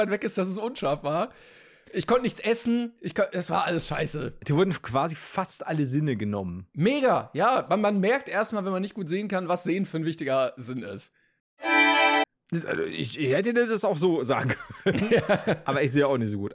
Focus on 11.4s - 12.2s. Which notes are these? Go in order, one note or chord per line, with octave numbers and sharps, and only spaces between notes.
D4 E4 A4 E5 G5